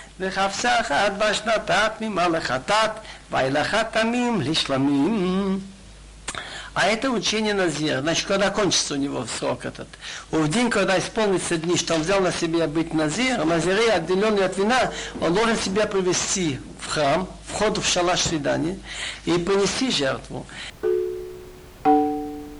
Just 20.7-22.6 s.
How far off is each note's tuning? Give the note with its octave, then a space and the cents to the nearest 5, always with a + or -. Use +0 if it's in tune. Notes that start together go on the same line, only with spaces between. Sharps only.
F#4 -25 A4 -30
D4 +0 A4 +15 F#5 +40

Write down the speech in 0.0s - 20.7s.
וחפשה אחת בשנתה תמימה לחטאת, וילכה תמים לשלמים. А это учение Назира. Значит, когда кончится у него срок этот. В день, когда исполнится дни, что он взял на себя быть Назир, Назире, отделенный от вина, он должен себя привести в храм, вход в шалаш свидания, и принести жертву.